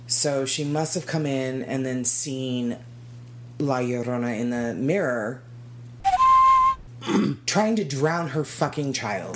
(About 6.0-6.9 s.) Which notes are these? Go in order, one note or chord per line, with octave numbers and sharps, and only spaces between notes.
G5
F#5
C6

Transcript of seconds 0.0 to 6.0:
So she must have come in and then seen La Llorona in the mirror